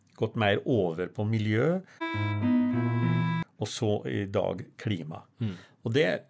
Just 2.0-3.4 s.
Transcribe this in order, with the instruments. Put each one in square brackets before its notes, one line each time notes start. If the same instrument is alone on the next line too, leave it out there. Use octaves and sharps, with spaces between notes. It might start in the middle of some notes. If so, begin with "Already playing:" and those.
Already playing: [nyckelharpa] E4
[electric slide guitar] G#2
[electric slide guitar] B3 [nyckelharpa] D#4
[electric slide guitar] A#2 [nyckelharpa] E4
[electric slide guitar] E3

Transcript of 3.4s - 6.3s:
og så i dag klima. Og det